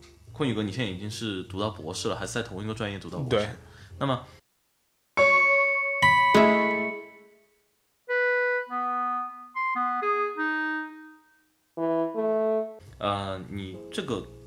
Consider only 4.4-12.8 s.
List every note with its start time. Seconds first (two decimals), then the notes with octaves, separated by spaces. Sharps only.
5.17 C#5 C#6 C#7
6.03 B5
6.34 G#3 A3 E4
8.09 B4
8.69 B3
9.56 C6
9.75 B3
10.02 G#4
10.37 D#4
11.78 E3
12.15 A3